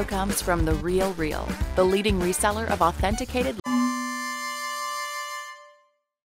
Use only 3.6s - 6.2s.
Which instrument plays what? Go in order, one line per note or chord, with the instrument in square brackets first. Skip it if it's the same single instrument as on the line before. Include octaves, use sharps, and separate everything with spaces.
[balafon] B3 [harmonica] D5 C6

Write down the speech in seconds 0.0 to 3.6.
comes from The Real Real, the leading reseller of authenticated